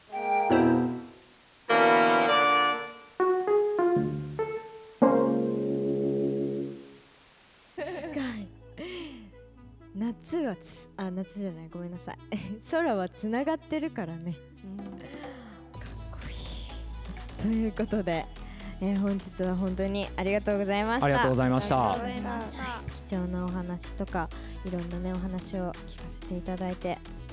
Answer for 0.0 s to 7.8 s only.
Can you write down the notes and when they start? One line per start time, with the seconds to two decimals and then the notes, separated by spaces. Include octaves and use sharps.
0.12 G#3 A#3 G5
0.50 F2 B2 E4 C5
1.69 B2 D3 E3 A#3 B3 C#4
2.28 A#2 D3 A#3 D5
3.20 F#4
3.47 G#4
3.79 F4
3.96 D2
4.39 A4
5.02 C#2 A#3 C#4 C5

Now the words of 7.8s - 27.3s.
深い夏はつあ夏じゃないごめんなさい。空はつながってるからね。かっこいい。ということで、えー本日は本当にありがとうございました。ありがとうございました。貴重なお話とかいろんなねお話を聞かせていただいて